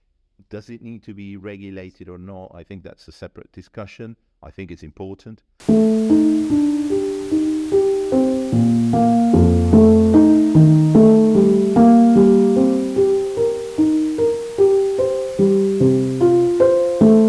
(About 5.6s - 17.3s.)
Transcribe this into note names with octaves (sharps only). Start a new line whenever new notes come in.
A3
D#4
D4
G4
D#4
G4
C4
A#2
A#3
F2
A3
D#4
D#3
A3
G3
A#3
G3
C4
G4
A#4
D#4
A#4
G4
C5
G3
C3
F4
C5
A3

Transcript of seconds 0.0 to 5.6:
Does it need to be regulated or not? I think that's a separate discussion. I think it's important.